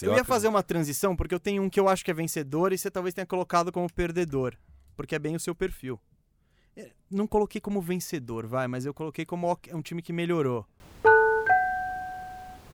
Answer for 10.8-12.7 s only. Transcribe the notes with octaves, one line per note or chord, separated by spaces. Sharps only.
A4 A5 F#6
F#5 G6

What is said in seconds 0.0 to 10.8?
Eu ia ac- fazer uma transição porque eu tenho um que eu acho que é vencedor e você talvez tenha colocado como perdedor. Porque é bem o seu perfil. É, Não coloquei como vencedor, vai, mas eu coloquei como um time que melhorou.